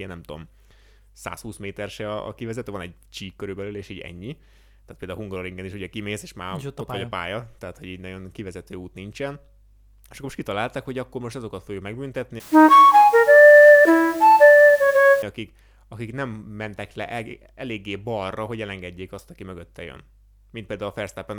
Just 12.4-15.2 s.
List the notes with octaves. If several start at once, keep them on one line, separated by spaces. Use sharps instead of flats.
D#4
C#6
G#5
A#4
D5
E4
A5
D5
C#5
C#5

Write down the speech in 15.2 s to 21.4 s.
akik, akik nem mentek le eléggé balra, hogy elengedjék azt, aki mögötte jön mint például a Verstappen,